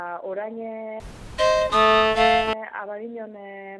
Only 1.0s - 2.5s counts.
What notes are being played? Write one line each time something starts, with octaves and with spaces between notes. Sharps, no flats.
C5 D#5
A3 D#6
A3 F5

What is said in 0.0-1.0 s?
orain e,